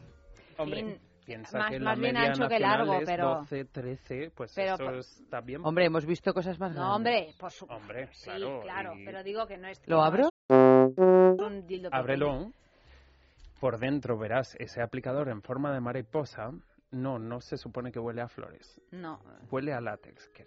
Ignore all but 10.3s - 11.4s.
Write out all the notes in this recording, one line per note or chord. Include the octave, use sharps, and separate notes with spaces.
C3
F#3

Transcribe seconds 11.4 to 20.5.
un dildo Ábrelo por dentro verás ese aplicador en forma de mariposa. No, no se supone que huele a flores. No. Huele a látex,